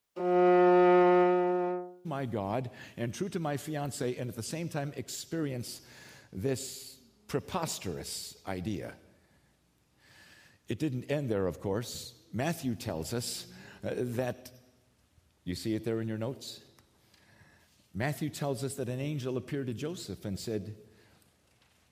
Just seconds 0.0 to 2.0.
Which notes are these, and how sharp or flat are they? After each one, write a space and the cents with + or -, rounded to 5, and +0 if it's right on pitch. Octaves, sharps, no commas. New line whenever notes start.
F3 +45